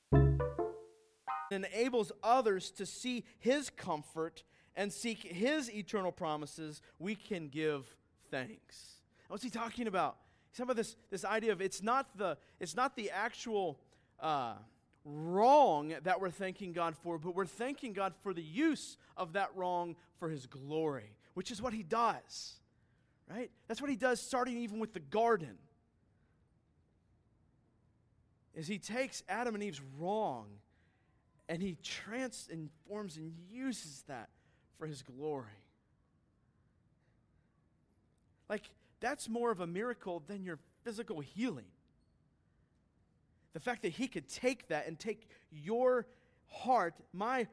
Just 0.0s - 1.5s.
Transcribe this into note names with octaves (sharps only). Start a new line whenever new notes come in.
C#2 C#3 E4 F4 E6 A6
B4 D5
F4 A4
G5 A#5 C6 D#6 E6 F#6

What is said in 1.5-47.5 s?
enables others to see His comfort and seek His eternal promises, we can give thanks. What's he talking about? He's talking about this, this idea of it's not the, it's not the actual uh, wrong that we're thanking God for, but we're thanking God for the use of that wrong for His glory, which is what He does. Right? That's what He does, starting even with the garden is he takes Adam and Eve's wrong and he transforms and uses that for his glory. Like, that's more of a miracle than your physical healing. The fact that he could take that and take your heart, my